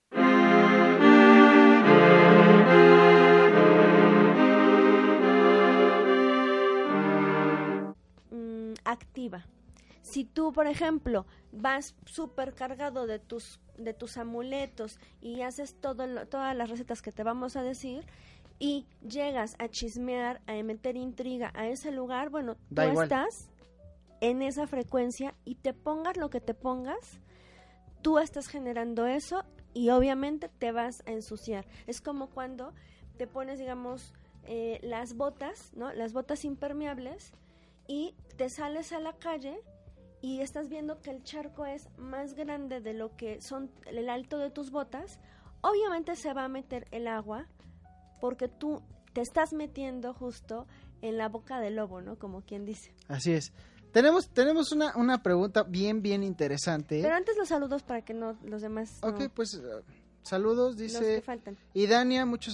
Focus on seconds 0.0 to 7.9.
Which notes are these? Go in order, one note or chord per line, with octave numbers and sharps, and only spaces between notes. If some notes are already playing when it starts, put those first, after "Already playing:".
F3 G#3 C4 F4
A#3 D4 G4
D3 F3 G#3
F3 C4 F4 G#4
D3 F3 G#3 D#4
G#3 C4 D#4 G4
G3 C4 F4 G#4 D5
C4 G4 D5
D#3 G3 D4